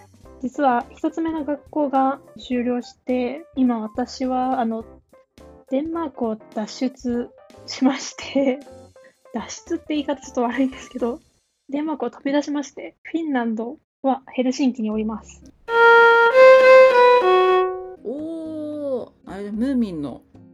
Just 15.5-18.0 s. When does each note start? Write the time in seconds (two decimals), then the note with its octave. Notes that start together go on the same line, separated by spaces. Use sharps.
15.71 A#4
16.33 C5
16.63 C5
16.94 B4
17.24 F#4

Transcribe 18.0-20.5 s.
おーあれムーミンの